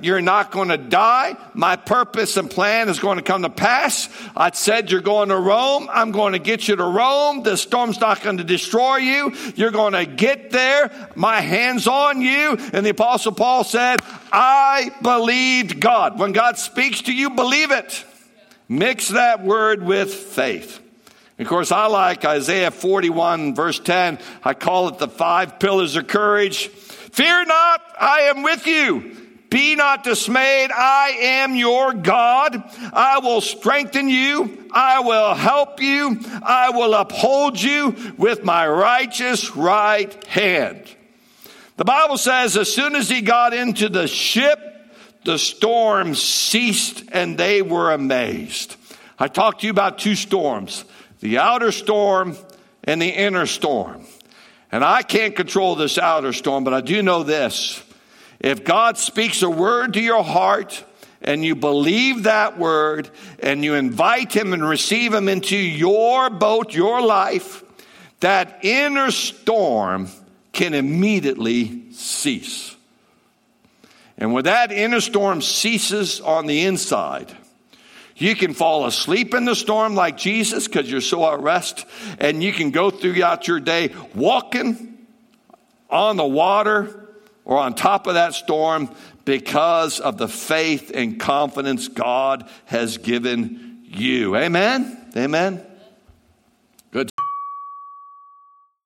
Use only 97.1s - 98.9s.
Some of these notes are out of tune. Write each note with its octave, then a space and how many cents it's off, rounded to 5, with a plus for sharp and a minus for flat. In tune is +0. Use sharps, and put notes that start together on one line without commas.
C#6 +40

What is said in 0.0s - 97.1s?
You're not going to die. My purpose and plan is going to come to pass. I said you're going to Rome. I'm going to get you to Rome. The storm's not going to destroy you. You're going to get there. My hand's on you. And the apostle Paul said, I believed God. When God speaks to you, believe it. Mix that word with faith. Of course, I like Isaiah 41 verse 10. I call it the five pillars of courage. Fear not, I am with you. Be not dismayed. I am your God. I will strengthen you. I will help you. I will uphold you with my righteous right hand. The Bible says as soon as he got into the ship, the storm ceased and they were amazed. I talked to you about two storms, the outer storm and the inner storm. And I can't control this outer storm, but I do know this. If God speaks a word to your heart and you believe that word and you invite Him and receive Him into your boat, your life, that inner storm can immediately cease. And when that inner storm ceases on the inside, you can fall asleep in the storm like Jesus because you're so at rest, and you can go throughout your day walking on the water or on top of that storm because of the faith and confidence God has given you. Amen? Amen? Good